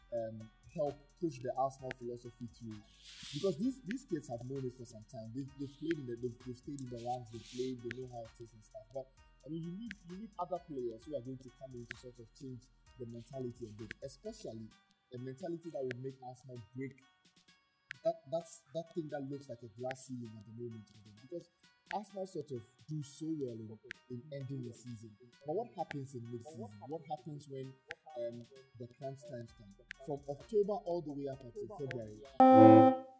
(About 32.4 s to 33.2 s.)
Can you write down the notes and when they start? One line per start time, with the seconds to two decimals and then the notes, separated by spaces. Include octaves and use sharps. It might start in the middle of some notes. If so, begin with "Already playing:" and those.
Already playing: C4
32.53 A2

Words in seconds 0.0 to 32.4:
um, help push the Arsenal philosophy through. Because these these kids have known it for some time. They've, they've played in the they've, they've stayed in the ranks. They played. They know how it is and stuff. But I mean, you need you need other players who are going to come in to sort of change the mentality a bit, especially a mentality that would make Arsenal break that that's that thing that looks like a glass ceiling at the moment for them because Arsenal sort of do so well in, in ending the season. But what happens in mid-season? What happens when um, the crunch time stamp. From October all the way up until February,